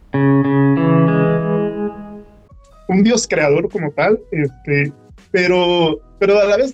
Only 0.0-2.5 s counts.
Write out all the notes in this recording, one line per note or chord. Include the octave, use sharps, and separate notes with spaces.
C#3
C#3
E3
G#3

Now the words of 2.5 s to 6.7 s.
un dios creador como tal, este, pero, pero a la vez